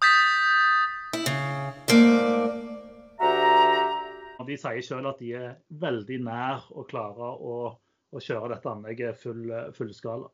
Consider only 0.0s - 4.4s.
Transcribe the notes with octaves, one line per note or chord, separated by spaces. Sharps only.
D#6 G6 A6 B6
E4
C#3
G#2 A3 A#3 D5
D2 F#4 G4 E5 A#5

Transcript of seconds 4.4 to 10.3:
og De sier selv at de er veldig nær å klare å, å kjøre dette anlegget full, fullskala.